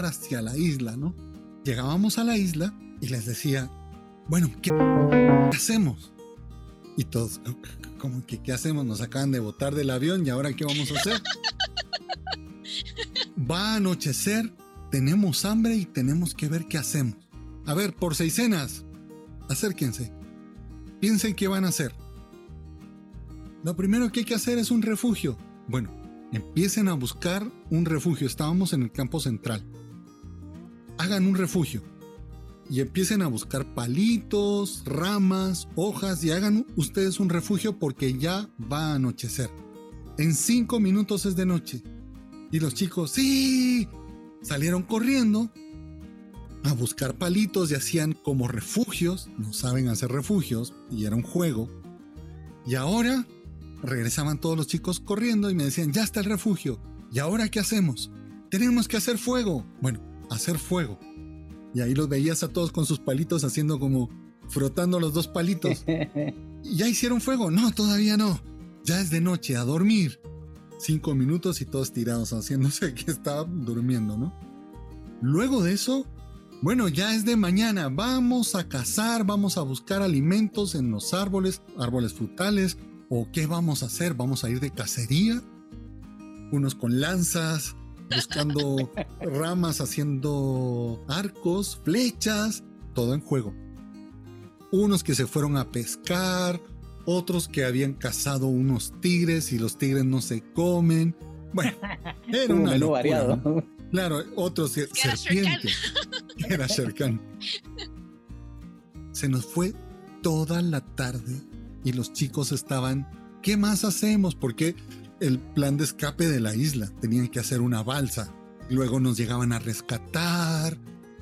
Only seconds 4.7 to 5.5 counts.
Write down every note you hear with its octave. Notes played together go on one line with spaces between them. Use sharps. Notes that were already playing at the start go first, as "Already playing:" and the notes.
Already playing: D#3
C4
D3
B3
C#3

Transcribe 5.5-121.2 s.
hacemos? Y todos, como que, ¿qué hacemos? Nos acaban de botar del avión y ahora ¿qué vamos a hacer? Va a anochecer, tenemos hambre y tenemos que ver qué hacemos. A ver, por seis cenas, acérquense. Piensen qué van a hacer. Lo primero que hay que hacer es un refugio. Bueno, empiecen a buscar un refugio. Estábamos en el campo central. Hagan un refugio. Y empiecen a buscar palitos, ramas, hojas y hagan ustedes un refugio porque ya va a anochecer. En cinco minutos es de noche. Y los chicos, sí, salieron corriendo a buscar palitos y hacían como refugios. No saben hacer refugios y era un juego. Y ahora regresaban todos los chicos corriendo y me decían, ya está el refugio. ¿Y ahora qué hacemos? Tenemos que hacer fuego. Bueno, hacer fuego. Y ahí los veías a todos con sus palitos haciendo como frotando los dos palitos. ¿Ya hicieron fuego? No, todavía no. Ya es de noche, a dormir. Cinco minutos y todos tirados haciéndose que estaban durmiendo, ¿no? Luego de eso, bueno, ya es de mañana, vamos a cazar, vamos a buscar alimentos en los árboles, árboles frutales, o qué vamos a hacer, vamos a ir de cacería, unos con lanzas, buscando ramas, haciendo arcos, flechas, todo en juego. Unos que se fueron a pescar, otros que habían cazado unos tigres y los tigres no se comen. Bueno, era una locura, variado. Claro, otros serpientes. Era Sherkan. Se nos fue toda la tarde y los chicos estaban, ¿qué más hacemos? Porque el plan de escape de la isla. Tenían que hacer una balsa. Luego nos llegaban a rescatar.